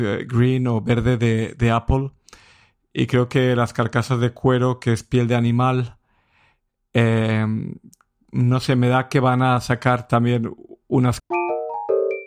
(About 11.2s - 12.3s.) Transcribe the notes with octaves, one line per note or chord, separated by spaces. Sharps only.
F4 F5 A5 D6 D7 D#7
A#4 D#5 F#5
G#5 A#5
G4 A4 A#4 C5 C#5 D#5
D7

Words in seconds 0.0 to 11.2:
eh, green o verde de, Apple. Y creo que las carcasas de cuero, que es piel de animal, eh, no sé, me da que van a sacar también unas